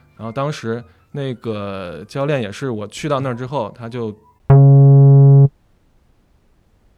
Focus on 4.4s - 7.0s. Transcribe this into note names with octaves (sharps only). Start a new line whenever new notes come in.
C#3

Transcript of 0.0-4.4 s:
然后当时那个教练也是我去到那儿之后，他就